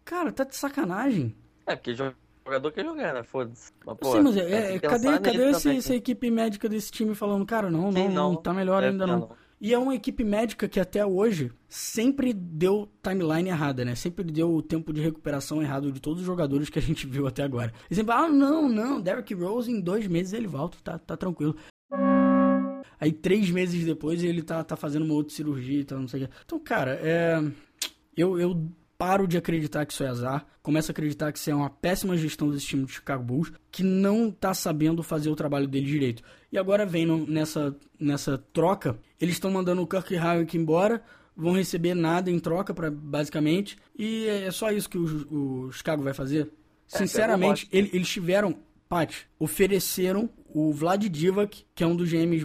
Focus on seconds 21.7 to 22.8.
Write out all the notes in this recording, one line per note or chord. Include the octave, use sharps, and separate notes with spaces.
G3 C4 C#5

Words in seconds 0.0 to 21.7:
Cara, tá de sacanagem. É, porque jogador quer jogar, né? Foda-se. Sim, mas é, é cadê, cadê esse, essa equipe médica desse time falando, cara, não, Sim, não, não, tá melhor ainda não. não. E é uma equipe médica que até hoje sempre deu timeline errada, né? Sempre deu o tempo de recuperação errado de todos os jogadores que a gente viu até agora. E sempre, ah, não, não, Derrick Rose em dois meses ele volta, tá, tá tranquilo.